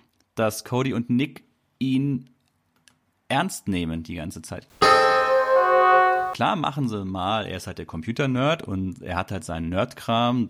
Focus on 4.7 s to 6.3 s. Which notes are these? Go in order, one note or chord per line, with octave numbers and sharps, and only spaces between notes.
C4 G#4 A4 C5 D#5 E6
F#4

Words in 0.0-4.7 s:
dass Cody und Nick ihn ernst nehmen die ganze Zeit.